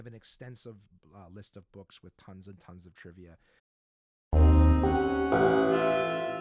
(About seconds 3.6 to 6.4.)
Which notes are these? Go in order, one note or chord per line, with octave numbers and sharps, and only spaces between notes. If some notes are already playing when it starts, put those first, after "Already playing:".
D#2 C4 D#4
C#4 G4 F#5
A1
F4 E5